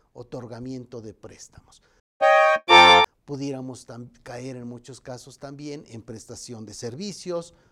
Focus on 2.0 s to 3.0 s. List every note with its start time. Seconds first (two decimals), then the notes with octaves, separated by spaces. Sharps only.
2.22 C#5 D#5 G5
2.70 F2 C4 F4 A4 G5 A#5 D6